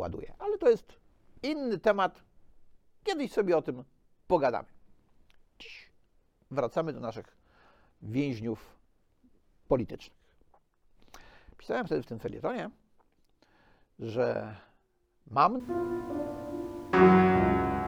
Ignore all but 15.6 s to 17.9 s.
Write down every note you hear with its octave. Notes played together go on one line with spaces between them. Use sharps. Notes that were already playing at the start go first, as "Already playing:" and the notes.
Already playing: B3
F4
D4
F4
F#2 E3 F#3
C#2